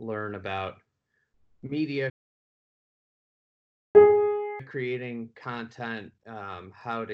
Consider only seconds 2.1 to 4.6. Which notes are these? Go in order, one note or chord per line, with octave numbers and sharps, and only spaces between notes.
G#4